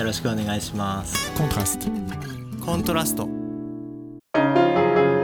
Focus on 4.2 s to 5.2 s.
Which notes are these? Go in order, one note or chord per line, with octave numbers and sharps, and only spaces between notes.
C#3 D#4
F3 F4
F#2 G#4
C#3 G#4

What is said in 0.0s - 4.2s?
よろしくお願いします。コントラストコントラスト。